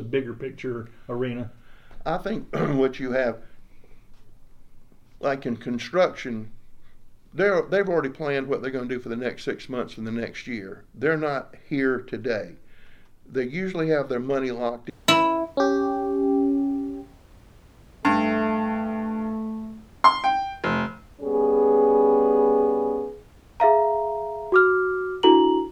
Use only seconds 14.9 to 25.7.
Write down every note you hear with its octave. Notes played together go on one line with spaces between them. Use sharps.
E4
C#4 G4
G2 A3
C6
G5
F1
G3 B3 C#4 G#4
G#4 E5 F5 A#5
F#4 D6 F6
D4 E4 F#4 A4 A#5 F#7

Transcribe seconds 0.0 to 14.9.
a bigger picture arena? I think what you have, like in construction, they're, they've already planned what they're going to do for the next six months and the next year. They're not here today. They usually have their money locked